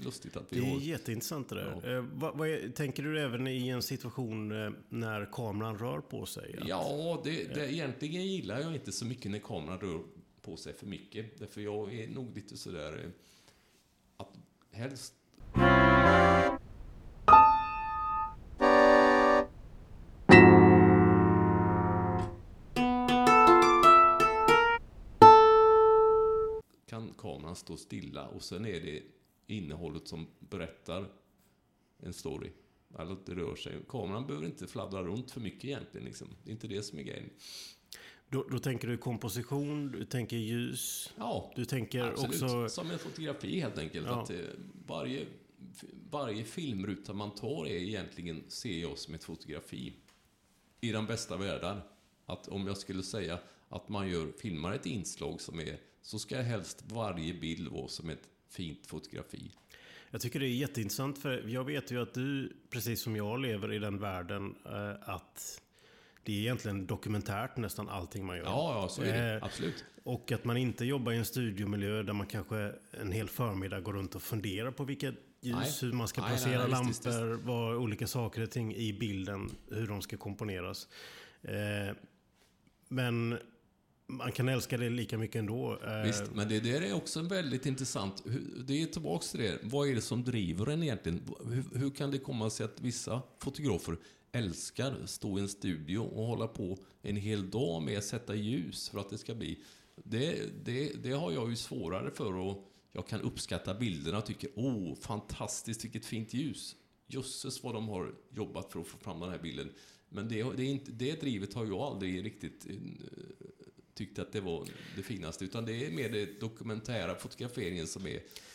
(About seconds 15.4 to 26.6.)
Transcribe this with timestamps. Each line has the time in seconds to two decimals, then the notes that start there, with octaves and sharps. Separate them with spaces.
15.56 C2 C4 C#4 E4 F4
16.05 F2 G4 D5 F5
17.28 A5 D#6
18.61 B3 D4 G4 C#5 D5 A#5
20.29 F2 G#2 F#4 A#6 B6 E7
22.76 B3
23.08 B3
23.27 A4
23.47 F4
23.62 D6
23.83 E5
24.20 A4
24.48 A#4
25.22 A4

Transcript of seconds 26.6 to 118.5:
kan kameran stå stilla och sen är det innehållet som berättar en story. Eller att det rör sig. Kameran behöver inte fladdra runt för mycket egentligen. Liksom. Det är inte det som är grejen. Då, då tänker du komposition, du tänker ljus, Ja, du tänker absolut. också... Som en fotografi helt enkelt. Ja. Att, eh, varje, varje filmruta man tar är egentligen, ser jag som ett fotografi. I den bästa världen. Att om jag skulle säga att man gör, filmar ett inslag som är, så ska helst varje bild vara som ett fint fotografi. Jag tycker det är jätteintressant för jag vet ju att du, precis som jag, lever i den världen eh, att det är egentligen dokumentärt nästan allting man gör. Ja, ja, så är det. Eh, Absolut. Och att man inte jobbar i en studiomiljö där man kanske en hel förmiddag går runt och funderar på vilket ljus, Nej. hur man ska Nej, placera nej, nej, visst, lampor, vad olika saker och ting i bilden, hur de ska komponeras. Eh, men man kan älska det lika mycket ändå. Eh, Visst, men det där är också väldigt intressant... Det är tillbaks till det. Vad är det som driver en egentligen? Hur, hur kan det komma sig att vissa fotografer älskar att stå i en studio och hålla på en hel dag med att sätta ljus för att det ska bli... Det, det, det har jag ju svårare för och jag kan uppskatta bilderna och tycker åh, fantastiskt, vilket fint ljus. Jösses vad de har jobbat för att få fram den här bilden. Men det, det, är inte, det drivet har jag aldrig riktigt eh, tyckte att det var det finaste. Utan det är mer det dokumentära fotograferingen som är...